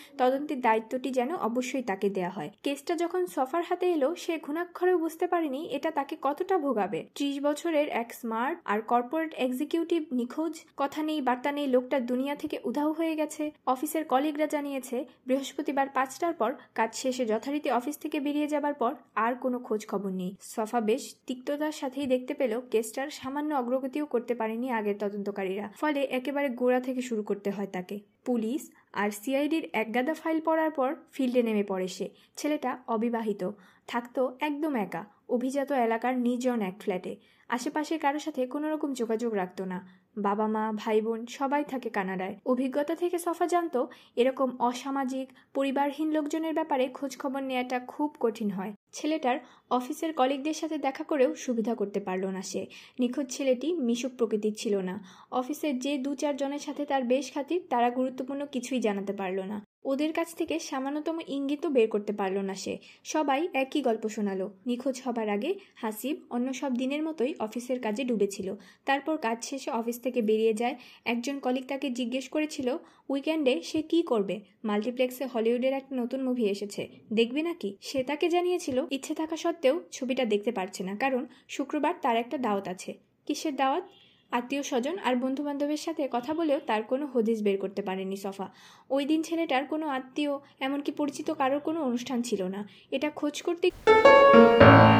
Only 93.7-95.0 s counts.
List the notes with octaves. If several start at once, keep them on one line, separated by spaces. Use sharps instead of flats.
A4
C#5
A#3
A1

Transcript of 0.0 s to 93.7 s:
তদন্তের দায়িত্বটি যেন অবশ্যই তাকে দেয়া হয়। কেসটা যখন সফার হাতে এলো, সে ঘুণাক্ষরেও বুঝতে পারেনি এটা তাকে কতটা ভোগাবে। ত্রিশ বছর বছরের এক স্মার্ট আর কর্পোরেট এক্সিকিউটিভ নিখোঁজ, কথা নেই, বার্তা নেই, লোকটা দুনিয়া থেকে উধাও হয়ে গেছে। অফিসের কলিগরা জানিয়েছে, বৃহস্পতিবার পাঁচটার পর কাজ শেষে যথারীতি অফিস থেকে বেরিয়ে যাবার পর আর কোনো খোঁজ খবর নেই। সফা বেশ তিক্ততার সাথেই দেখতে পেল কেসটার সামান্য অগ্রগতিও করতে পারেনি আগের তদন্তকারীরা, ফলে একেবারে গোড়া থেকে শুরু করতে হয় তাকে। পুলিশ আর সিআইডির একগাদা ফাইল পড়ার পর ফিল্ডে নেমে পড়ে সে। ছেলেটা অবিবাহিত, থাকতো একদম একা, অভিজাত এলাকার নির্জন এক ফ্ল্যাটে। আশেপাশে কারোর সাথে কোনো রকম যোগাযোগ রাখতো না। বাবা মা ভাই বোন সবাই থাকে কানাডায়। অভিজ্ঞতা থেকে সফা জানত, এরকম অসামাজিক, পরিবারহীন লোকজনের ব্যাপারে খোঁজখবর নেওয়াটা খুব কঠিন হয়। ছেলেটার অফিসের কলিগদের সাথে দেখা করেও সুবিধা করতে পারল না সে। নিখোঁজ ছেলেটি মিশুক প্রকৃতির ছিল না। অফিসের যে দু চারজনের সাথে তার বেশ খাতির, তারা গুরুত্বপূর্ণ কিছুই জানাতে পারল না। ওদের কাছ থেকে সামান্যতম ইঙ্গিতও বের করতে পারল না সে। সবাই একই গল্প শোনালো। নিখোঁজ হবার আগে হাসিব অন্য সব দিনের মতোই অফিসের কাজে ডুবেছিল। তারপর কাজ শেষে অফিস থেকে বেরিয়ে যায়। একজন কলিগ তাকে জিজ্ঞেস করেছিল, উইকেন্ডে সে কি করবে? মাল্টিপ্লেক্সে হলিউডের একটা নতুন মুভি এসেছে। দেখবে নাকি? সে তাকে জানিয়েছিল, ইচ্ছে থাকা সত্ত্বেও ছবিটা দেখতে পারছে না, কারণ শুক্রবার তার একটা দাওয়াত আছে। কিসের দাওয়াত? আত্মীয় স্বজন আর বন্ধু বান্ধবের সাথে কথা বলেও তার কোনো হদিস বের করতে পারেনি সফা। ওই দিন ছেলেটার কোনো আত্মীয়, এমনকি পরিচিত কারোর কোনো অনুষ্ঠান ছিল না। এটা খোঁজ করতে